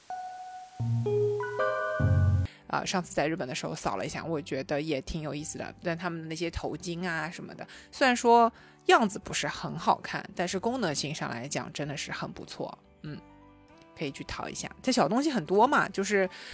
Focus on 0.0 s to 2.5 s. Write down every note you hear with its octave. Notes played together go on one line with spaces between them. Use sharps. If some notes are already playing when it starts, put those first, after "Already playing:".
F#5
A#2
G#4
B5 F#6
C5 D#5 D6 F#6 G6
F#2 A2 C#3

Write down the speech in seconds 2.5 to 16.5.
啊，上次在日本的时候扫了一下，我觉得也挺有意思的。但他们的那些头巾啊什么的，虽然说样子不是很好看，但是功能性上来讲真的是很不错。嗯，可以去淘一下。这小东西很多嘛，就是